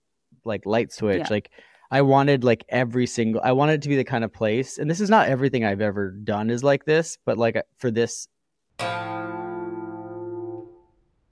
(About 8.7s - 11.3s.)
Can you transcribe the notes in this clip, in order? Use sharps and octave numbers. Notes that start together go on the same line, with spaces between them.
A2 F3